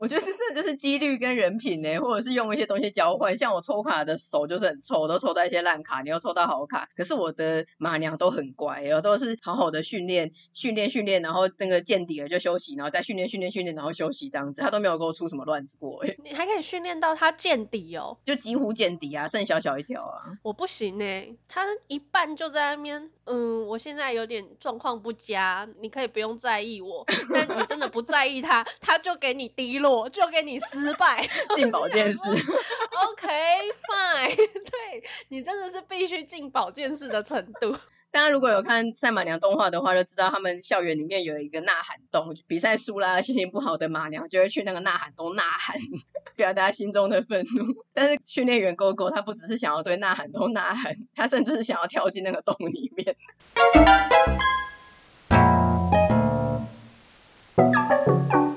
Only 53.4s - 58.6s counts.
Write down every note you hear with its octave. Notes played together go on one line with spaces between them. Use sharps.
A#4 C#5 F5
A1 D4 D#4 E5 F5 C#7
G5 B5 F6 A6
B4 C5 E5 G#5
C2
C6 G#6
F2 A#2 F#3 G#3 E4 G4
D#5 G#5
D2 A#2
B2 E3 F#3 B3 E5
A5 D6 D#6 G#6
C4 C#5 D5
C#3 E3 F3 F#4
D4 F#4 B4 G5 G#5